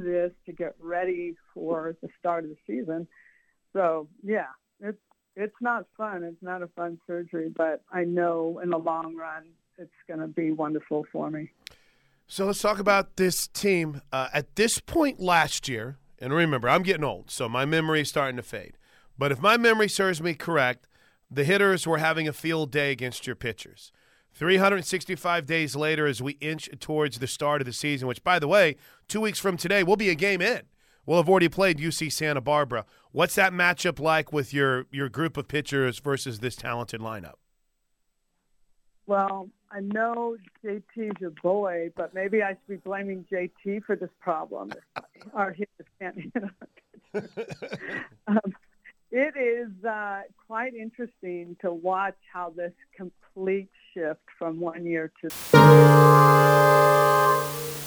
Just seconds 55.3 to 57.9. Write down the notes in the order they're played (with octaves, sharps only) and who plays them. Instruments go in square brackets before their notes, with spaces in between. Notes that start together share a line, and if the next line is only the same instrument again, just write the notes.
[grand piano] D3 [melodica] G#4 C5 D5 [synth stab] A#4